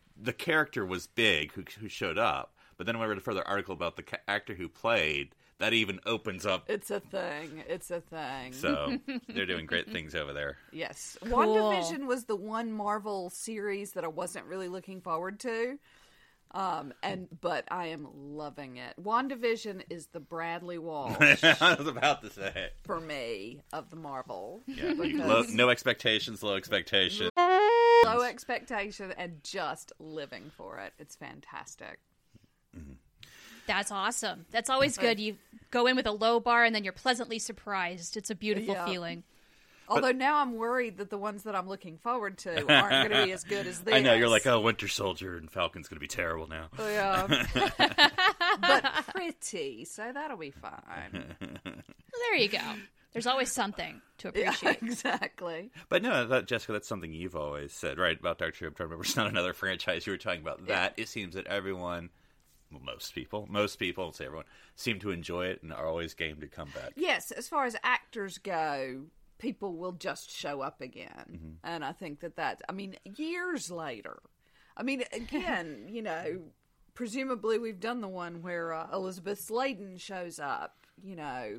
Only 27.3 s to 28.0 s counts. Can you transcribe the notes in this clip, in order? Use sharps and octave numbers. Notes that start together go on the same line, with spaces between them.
F4
F#4
G#4
A#4